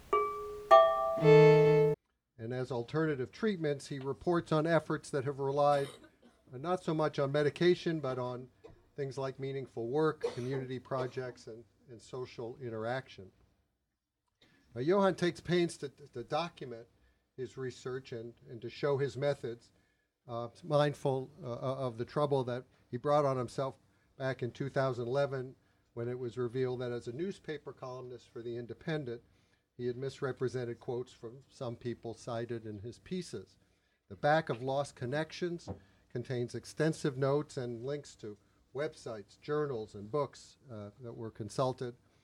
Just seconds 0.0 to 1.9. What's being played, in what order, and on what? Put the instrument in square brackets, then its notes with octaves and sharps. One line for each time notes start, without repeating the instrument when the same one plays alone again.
[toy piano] G#4
E5 G5 D6
[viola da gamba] D#3 A4